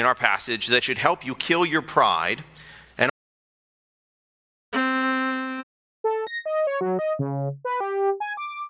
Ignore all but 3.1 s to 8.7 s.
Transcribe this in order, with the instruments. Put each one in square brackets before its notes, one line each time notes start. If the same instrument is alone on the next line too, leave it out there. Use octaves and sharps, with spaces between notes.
[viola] C4
[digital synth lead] A4
A#6
D#5
C#5
F#3
D#5
C#3
B4
G4
G#5
D6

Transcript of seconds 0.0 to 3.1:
our passage that should help you kill your pride and